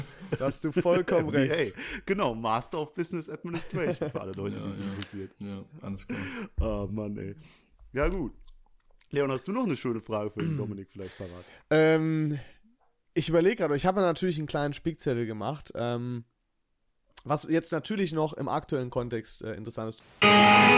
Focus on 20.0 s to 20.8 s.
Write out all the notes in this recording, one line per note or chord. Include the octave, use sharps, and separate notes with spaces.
A2 G#3 G#4
A2
B3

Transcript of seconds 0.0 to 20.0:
Da hast du vollkommen keinen. recht. Hey, genau, Master of Business Administration für alle Leute, die es interessiert. ja, alles klar. Ah, Mann, ey. Ja, gut. Leon, hast du noch eine schöne Frage für den Dominik vielleicht parat? Ähm, ich überlege gerade, ich habe natürlich einen kleinen Spickzettel gemacht. Ähm, was jetzt natürlich noch im aktuellen Kontext äh, interessant ist.